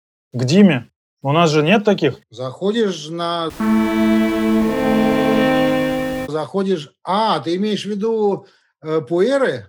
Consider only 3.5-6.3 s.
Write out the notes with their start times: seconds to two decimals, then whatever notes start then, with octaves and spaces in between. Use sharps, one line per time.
3.60 A3 E4
4.64 D#3 C4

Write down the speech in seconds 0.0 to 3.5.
к Диме. У нас же нет таких. Заходишь на...